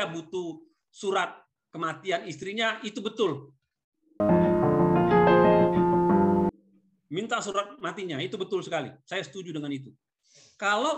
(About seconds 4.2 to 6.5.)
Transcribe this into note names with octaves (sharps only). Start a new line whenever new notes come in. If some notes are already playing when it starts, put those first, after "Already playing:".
Already playing: G#2 D#4
F2
F2
D3
F2
A#2 F4
F3 G#4
A#2 C5
F3 D#5
F3
F3
F3
G2